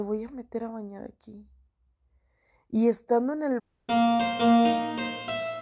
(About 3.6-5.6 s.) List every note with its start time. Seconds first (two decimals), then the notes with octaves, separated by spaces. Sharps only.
3.89 A#3
4.20 C5
4.40 A#3
4.65 D#4
4.98 C5
5.28 E5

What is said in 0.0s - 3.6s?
voy a meter a bañar aquí. Y estando en el